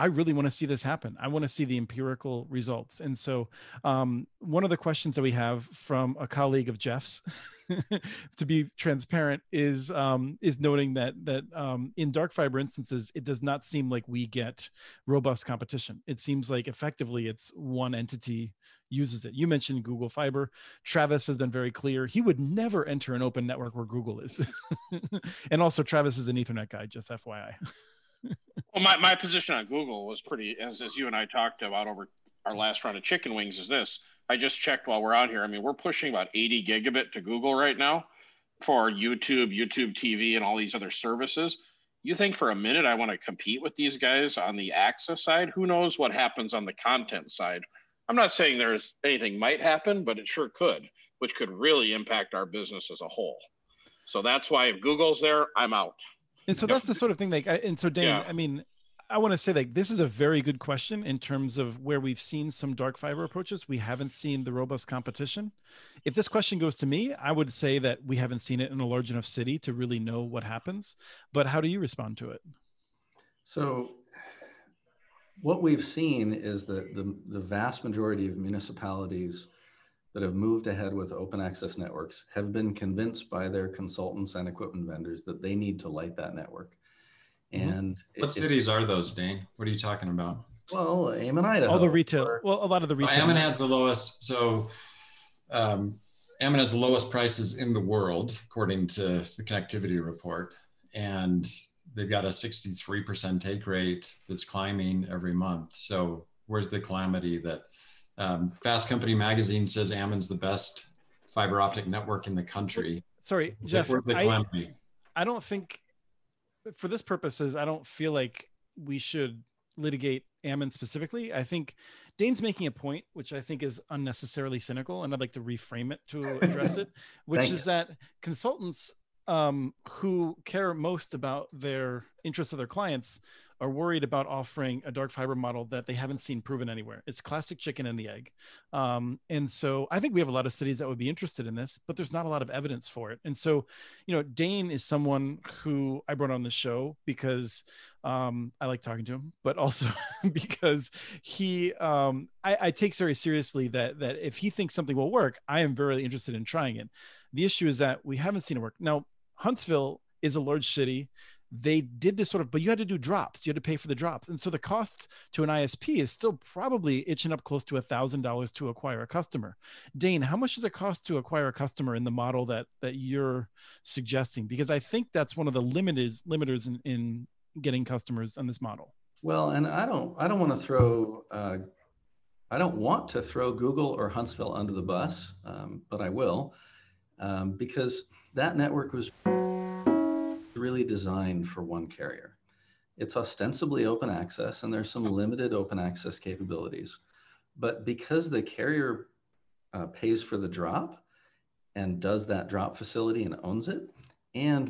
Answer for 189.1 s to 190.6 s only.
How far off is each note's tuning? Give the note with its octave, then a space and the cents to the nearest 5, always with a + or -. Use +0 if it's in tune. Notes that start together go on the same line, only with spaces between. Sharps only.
F#3 +0 B4 +40
C#4 +0 E4 -40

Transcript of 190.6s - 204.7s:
really designed for one carrier. It's ostensibly open access, and there's some limited open access capabilities. But because the carrier uh, pays for the drop and does that drop facility and owns it, and